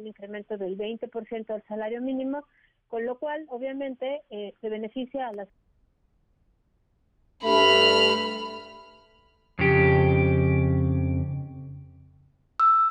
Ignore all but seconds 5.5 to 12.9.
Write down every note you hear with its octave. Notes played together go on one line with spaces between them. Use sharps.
G2 A3 B5 F6
F2 C#3 G4
E6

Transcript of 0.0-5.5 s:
un incremento del 20% del salario mínimo, con lo cual obviamente eh, se beneficia a las